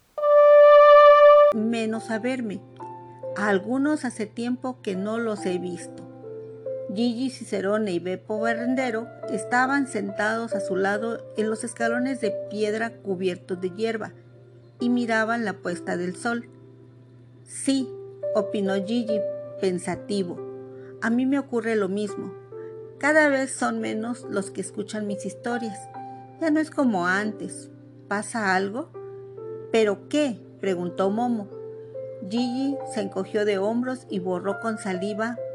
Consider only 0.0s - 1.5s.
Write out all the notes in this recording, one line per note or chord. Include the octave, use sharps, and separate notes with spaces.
D5